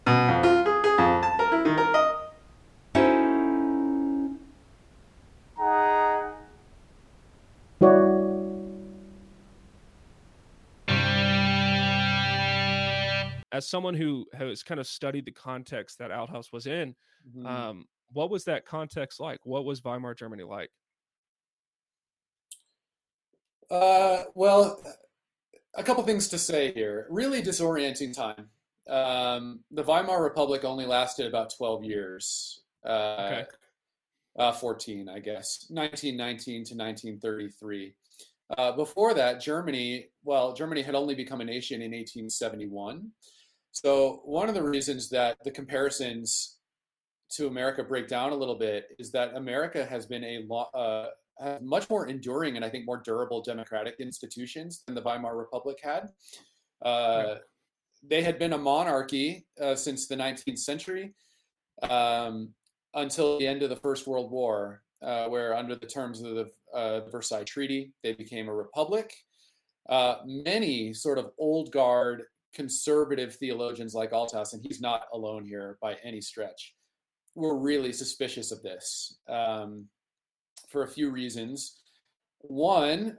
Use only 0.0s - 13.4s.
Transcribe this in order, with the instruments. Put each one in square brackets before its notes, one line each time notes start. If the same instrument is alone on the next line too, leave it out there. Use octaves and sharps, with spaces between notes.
[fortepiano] B2
F2
F4
G#4
G#4
F2
A5
A#4
E4
D#3
A#4
D#5
[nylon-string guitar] C#4 D#4 E4 F#4 A4 C5
[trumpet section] D#4 G#4 F#5 A#5
[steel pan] G3 E4 F#4 C#5 D5
[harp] G2 C3 [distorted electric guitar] G3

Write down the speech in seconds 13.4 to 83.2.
as someone who has kind of studied the context that Althaus was in, mm-hmm. um, what was that context like? What was Weimar Germany like? Uh, well, a couple things to say here. Really disorienting time. Um, the Weimar Republic only lasted about 12 years. Uh, okay. Uh, 14, I guess. 1919 to 1933. Uh, before that, Germany, well, Germany had only become a nation in 1871. So, one of the reasons that the comparisons to America break down a little bit is that America has been a lot uh, much more enduring and I think more durable democratic institutions than the Weimar Republic had. Uh, right. They had been a monarchy uh, since the 19th century um, until the end of the First World War, uh, where under the terms of the, uh, the, Versailles Treaty, they became a republic. Uh, many sort of old guard conservative theologians like Althaus, and he's not alone here by any stretch, were really suspicious of this um, for a few reasons. One,